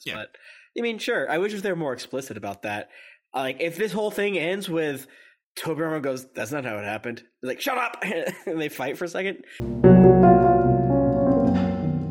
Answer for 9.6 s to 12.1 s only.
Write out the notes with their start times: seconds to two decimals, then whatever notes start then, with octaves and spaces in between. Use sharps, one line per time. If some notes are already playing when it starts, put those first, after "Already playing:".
Already playing: C2 A#2
9.83 C2 F#3
10.04 F#3
10.23 A#2 F4
10.44 F4
10.64 C2
10.90 C#4
11.03 A#2
11.16 C#4
11.26 C4
11.36 A#3
11.43 F#2 C4
11.82 D#3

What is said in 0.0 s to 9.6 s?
Yeah. But I mean, sure, I wish if they were more explicit about that. Like, if this whole thing ends with Tobirama goes, that's not how it happened. Like, shut up! and they fight for a second,